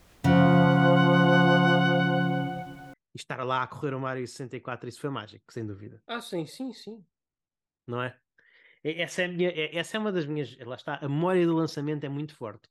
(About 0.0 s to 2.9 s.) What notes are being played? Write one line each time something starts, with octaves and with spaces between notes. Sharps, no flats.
C#3 F3 F#5